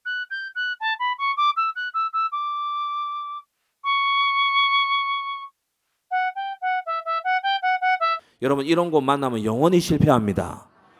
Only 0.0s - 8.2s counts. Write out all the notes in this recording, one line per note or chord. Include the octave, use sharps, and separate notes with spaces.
F#6
G6
F#6
A5
B5
C#6
D6
E6
F#6
E6
E6
D6
C#6
F#5
G5
F#5
E5
E5
F#5
G5
F#5
F#5
E5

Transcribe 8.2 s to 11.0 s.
여러분, 이런 곳 만나면 영원히 실패합니다.